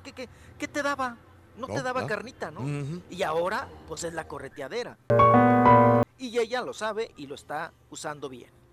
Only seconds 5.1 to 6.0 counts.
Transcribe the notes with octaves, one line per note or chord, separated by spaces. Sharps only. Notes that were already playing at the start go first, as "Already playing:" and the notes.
Already playing: A#2 G#3
C#6
B3
A#2 B5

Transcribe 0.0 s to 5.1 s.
¿Qué, qué, qué te daba? No, te daba no. carnita, ¿no? Y ahora, pues es la correteadera.